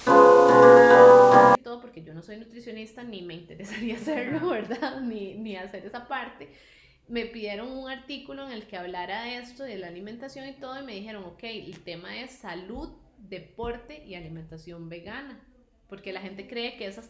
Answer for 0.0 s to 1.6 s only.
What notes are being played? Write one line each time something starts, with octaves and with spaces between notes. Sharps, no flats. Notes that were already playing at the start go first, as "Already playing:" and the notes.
C#3 F3 G#3 B3
B2 G#3 B3
A#3
A#3
B2 G3 B3
C3 D#3 G3 A#3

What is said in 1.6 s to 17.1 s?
y todo, porque yo no soy nutricionista ni me interesaría hacerlo, ¿verdad? Ni, ni hacer esa parte. Me pidieron un artículo en el que hablara de esto, de la alimentación y todo, y me dijeron, ok, el tema es salud, deporte y alimentación vegana, porque la gente cree que esas